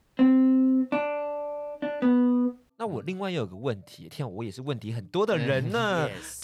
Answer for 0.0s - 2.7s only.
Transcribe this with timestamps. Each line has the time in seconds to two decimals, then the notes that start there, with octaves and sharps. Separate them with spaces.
0.19 C4
0.92 D4
1.82 D4
2.02 B3